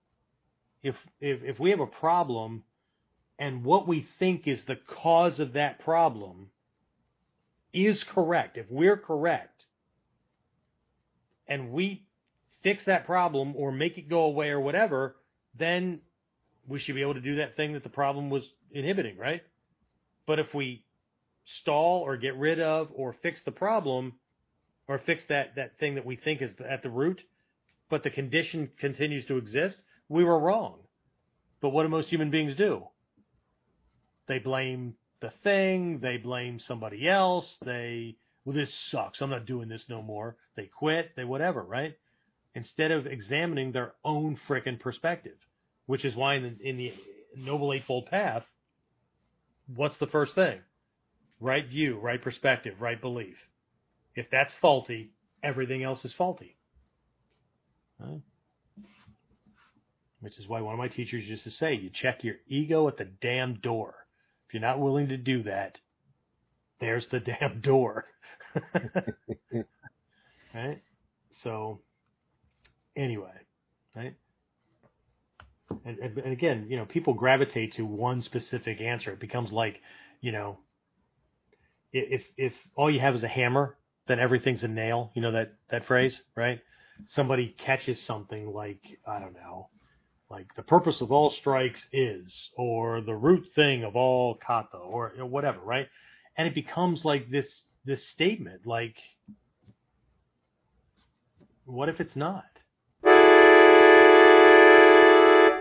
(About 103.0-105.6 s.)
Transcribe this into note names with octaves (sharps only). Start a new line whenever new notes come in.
E4 F#4 G#4 A4 D5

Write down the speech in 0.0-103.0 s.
If if if we have a problem and what we think is the cause of that problem is correct, if we're correct and we fix that problem or make it go away or whatever, then we should be able to do that thing that the problem was inhibiting, right? But if we stall or get rid of or fix the problem, or fix that, that thing that we think is at the root, but the condition continues to exist, we were wrong. But what do most human beings do? They blame the thing, they blame somebody else, they, well, this sucks, I'm not doing this no more. They quit, they whatever, right? Instead of examining their own frickin' perspective, which is why in the, in the Noble Eightfold Path, what's the first thing? Right view, right perspective, right belief. If that's faulty, everything else is faulty. Right? Which is why one of my teachers used to say, you check your ego at the damn door. If you're not willing to do that, there's the damn door. right? So, anyway, right? And, and, again, you know, people gravitate to one specific answer. It becomes like, you know, if if all you have is a hammer then everything's a nail. You know that that phrase, right? Somebody catches something like I don't know, like the purpose of all strikes is, or the root thing of all kata, or you know, whatever, right? And it becomes like this this statement, like, what if it's not?